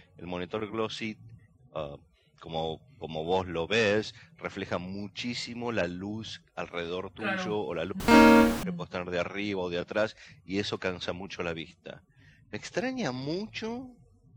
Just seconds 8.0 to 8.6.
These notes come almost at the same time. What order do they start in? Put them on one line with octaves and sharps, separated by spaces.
A#3 D#4 C#4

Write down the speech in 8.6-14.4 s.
que mm. puedes tener de arriba o de atrás, y eso cansa mucho la vista. Me extraña mucho